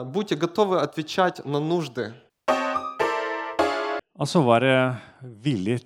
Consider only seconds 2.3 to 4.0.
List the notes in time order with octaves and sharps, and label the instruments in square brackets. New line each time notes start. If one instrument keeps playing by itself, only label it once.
[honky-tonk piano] C4 F#4 C#5 D#5 G5 A5
D6 D#6
E4 A4 A#4 C5 D5
D4 E4 F4 G#4 C#5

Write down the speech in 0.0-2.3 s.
будьте готовы отвечать на нужды.